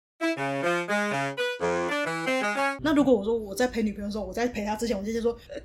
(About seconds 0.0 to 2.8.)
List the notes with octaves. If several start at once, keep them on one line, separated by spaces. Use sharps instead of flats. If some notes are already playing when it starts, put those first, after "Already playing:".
E4
C#3
F3
G#3
C#3
B4
F2
D4
E3
C4
G#3
C#4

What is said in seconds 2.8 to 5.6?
那如果我说我在陪女朋友的时候，我在陪她之前，我就先说，